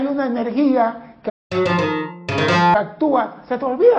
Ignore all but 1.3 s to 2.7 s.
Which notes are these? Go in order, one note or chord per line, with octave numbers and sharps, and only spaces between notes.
F#3
F3
D#3
C#3
D#3
F3